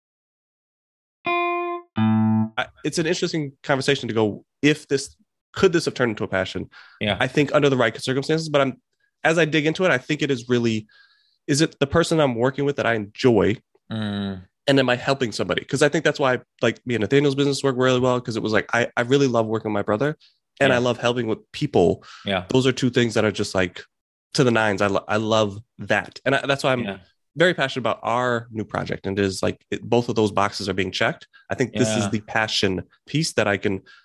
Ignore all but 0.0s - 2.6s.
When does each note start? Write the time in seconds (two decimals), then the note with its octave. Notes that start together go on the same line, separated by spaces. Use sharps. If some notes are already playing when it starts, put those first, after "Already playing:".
1.27 F4
1.97 A2